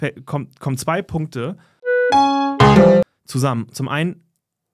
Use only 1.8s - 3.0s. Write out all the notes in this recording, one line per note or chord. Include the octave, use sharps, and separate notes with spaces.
B4
C#4 G#5
C#2 G#4 C6
E3 F3 G3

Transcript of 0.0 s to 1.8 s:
kommen kommt zwei Punkte